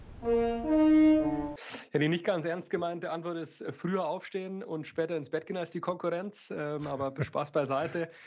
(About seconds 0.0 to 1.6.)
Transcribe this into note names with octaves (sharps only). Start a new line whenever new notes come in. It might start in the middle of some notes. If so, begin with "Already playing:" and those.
A#3
D#4
D3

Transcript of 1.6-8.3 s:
Ja, die nicht ganz ernst gemeinte Antwort ist äh, früher aufstehen und später ins Bett gehen als die Konkurrenz. Ähm, aber Spaß beiseite,